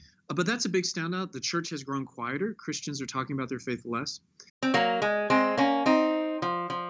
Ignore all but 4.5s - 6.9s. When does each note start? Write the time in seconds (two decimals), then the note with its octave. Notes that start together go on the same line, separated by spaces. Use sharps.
4.63 C4
4.74 F#3 A#3
5.02 G#3
5.30 G#3 C4
5.57 A#3 C#4
5.86 C4 D#4
6.42 F3
6.70 F3